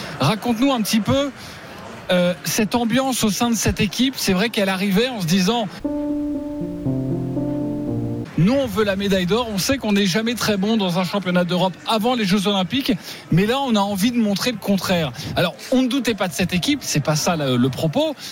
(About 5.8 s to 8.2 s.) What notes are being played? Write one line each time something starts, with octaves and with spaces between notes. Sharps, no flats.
D4
D4
D4
F3
C3
F3
D4
A3
A#2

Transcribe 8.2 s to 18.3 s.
nous on veut la médaille d'or, on sait qu'on n'est jamais très bon dans un championnat d'Europe avant les Jeux Olympiques, mais là on a envie de montrer le contraire. Alors on ne doutait pas de cette équipe, c'est pas ça le, propos,